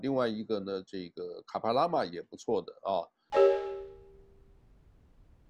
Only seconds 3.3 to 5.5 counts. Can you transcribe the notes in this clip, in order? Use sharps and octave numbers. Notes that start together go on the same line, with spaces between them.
G4 A#4 C#5 D#5 G#5